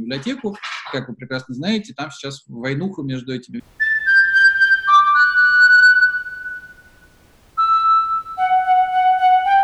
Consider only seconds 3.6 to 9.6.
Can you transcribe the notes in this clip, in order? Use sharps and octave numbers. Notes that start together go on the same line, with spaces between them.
A6
G6
G6
G6
D6
F#6
E6
F#5
F#5
F#5
F#5
G5